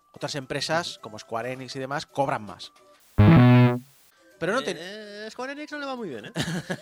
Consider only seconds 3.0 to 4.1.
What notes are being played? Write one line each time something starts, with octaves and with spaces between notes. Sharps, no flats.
G#2
E3
B2